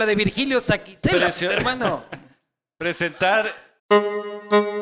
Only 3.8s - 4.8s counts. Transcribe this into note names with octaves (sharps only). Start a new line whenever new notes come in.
G#3
G#3